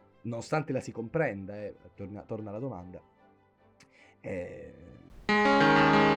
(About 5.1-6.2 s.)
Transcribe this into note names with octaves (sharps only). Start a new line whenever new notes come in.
G#3
C#4
D#3
D#2
G#3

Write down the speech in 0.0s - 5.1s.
nonostante la si comprenda, eh, torna, torna la domanda, è,